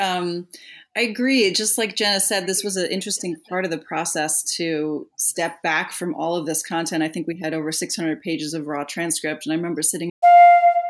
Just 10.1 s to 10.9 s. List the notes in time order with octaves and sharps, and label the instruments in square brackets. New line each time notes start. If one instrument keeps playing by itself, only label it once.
[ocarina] F5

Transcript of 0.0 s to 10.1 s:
Um, I agree. Just like Jenna said, this was an interesting part of the process to step back from all of this content. I think we had over 600 pages of raw transcript, and I remember sitting